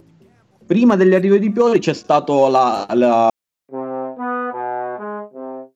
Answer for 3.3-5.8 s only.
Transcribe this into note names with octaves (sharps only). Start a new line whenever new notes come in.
C3
B3
B2
G#3
C3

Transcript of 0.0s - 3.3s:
prima dell'arrivo di Pioli c'è stata